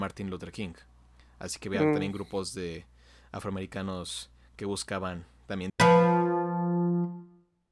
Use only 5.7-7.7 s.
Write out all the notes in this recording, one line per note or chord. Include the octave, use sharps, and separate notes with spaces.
F3 B4